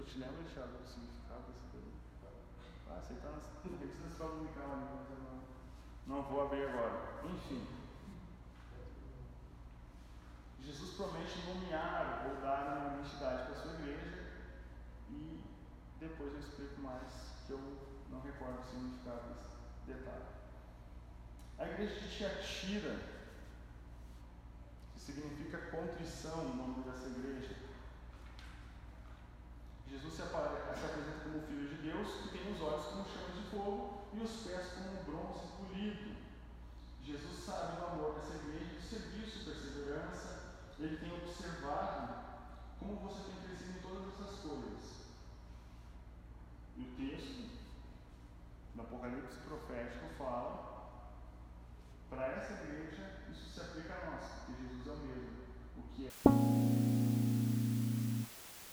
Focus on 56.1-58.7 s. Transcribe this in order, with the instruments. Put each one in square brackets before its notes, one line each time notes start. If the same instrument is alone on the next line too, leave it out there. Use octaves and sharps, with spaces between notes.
[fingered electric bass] A#2 A3 B3 C#4